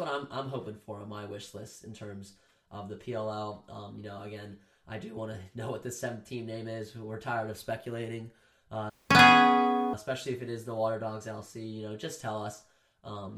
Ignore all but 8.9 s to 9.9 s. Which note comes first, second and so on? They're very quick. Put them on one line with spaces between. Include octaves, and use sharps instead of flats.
C#4 B3 G#4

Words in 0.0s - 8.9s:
what I'm, I'm hoping for on my wish list in terms of the PLL. Um, you know, again, I do want to know what the seventh team name is. We're tired of speculating, uh,